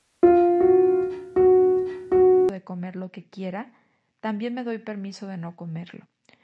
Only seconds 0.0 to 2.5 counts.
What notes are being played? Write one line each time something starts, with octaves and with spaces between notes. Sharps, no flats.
F4
F#4
F#4
F#4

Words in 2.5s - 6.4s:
de comer lo que quiera, también me doy permiso de no comerlo.